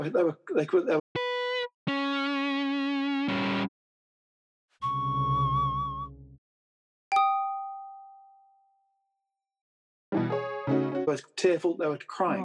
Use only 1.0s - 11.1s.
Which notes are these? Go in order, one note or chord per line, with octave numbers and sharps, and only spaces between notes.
B4
C#4
G3 C#4
C2 C#3 C#6
G5 D#6
B2 E3 G3
G#4 C#5
C#3 A3 C#4 D#4 F#4
C#4 F#4